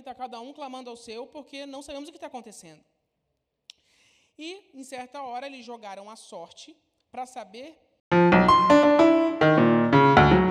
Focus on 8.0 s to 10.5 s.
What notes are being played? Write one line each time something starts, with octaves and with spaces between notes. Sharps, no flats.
F3
B1
C6
D4
D4
E4
D#3
A#2
C#3
D2
F#3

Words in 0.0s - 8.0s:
está cada um clamando ao seu, porque não sabemos o que está acontecendo. E, em certa hora, eles jogaram a sorte para saber